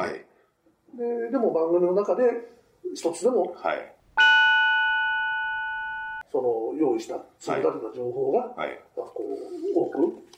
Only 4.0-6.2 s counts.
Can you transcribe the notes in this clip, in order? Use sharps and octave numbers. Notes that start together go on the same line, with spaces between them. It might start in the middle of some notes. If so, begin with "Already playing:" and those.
A5 F#6 D#7 F#7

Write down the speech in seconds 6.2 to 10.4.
その、用意した、粒立てた情報が、はい。こう、多く、